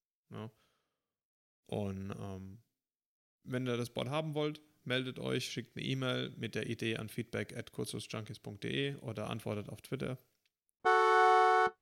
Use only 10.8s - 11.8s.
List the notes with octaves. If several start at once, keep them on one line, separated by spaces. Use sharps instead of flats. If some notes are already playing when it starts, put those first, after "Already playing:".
F#4 A4 F#5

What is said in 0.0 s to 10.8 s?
Ja. Und ähm, wenn ihr das Board haben wollt, meldet euch, schickt eine E-Mail mit der Idee an feedback at kurzschlussjunkies.de oder antwortet auf Twitter.